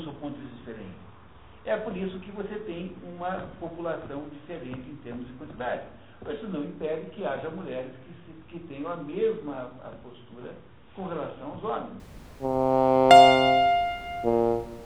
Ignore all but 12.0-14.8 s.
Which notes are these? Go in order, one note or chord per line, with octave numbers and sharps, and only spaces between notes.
C3
F5
A#2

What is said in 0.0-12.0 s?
sob pontos diferentes. É por isso que você tem uma população diferente em termos de quantidade. Isso não impede que haja mulheres que, se, que tenham a mesma a postura com relação aos homens,